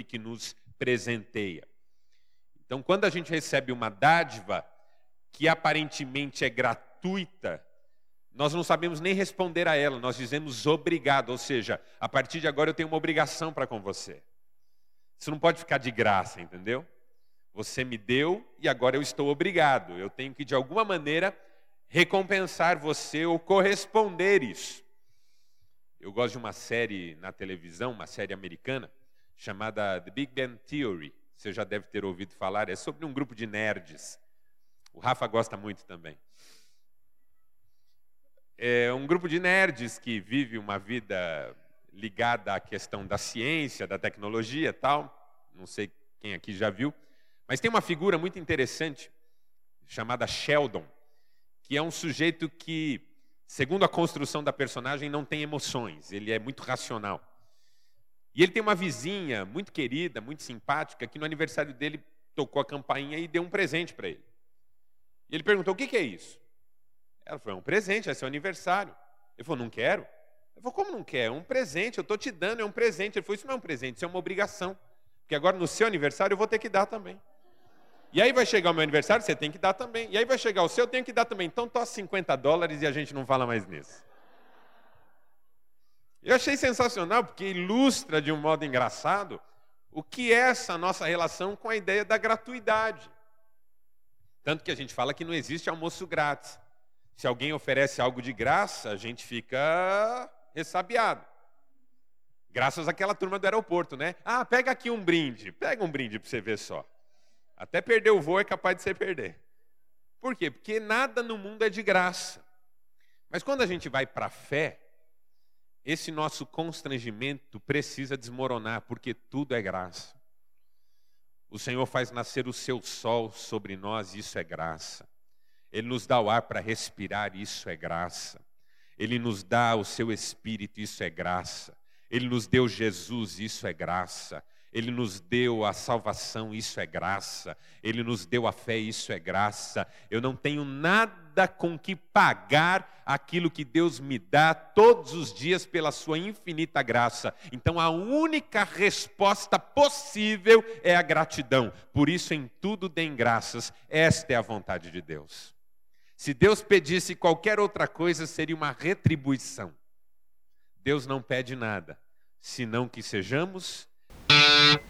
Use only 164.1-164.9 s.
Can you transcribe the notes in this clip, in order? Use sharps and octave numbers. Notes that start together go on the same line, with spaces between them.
D3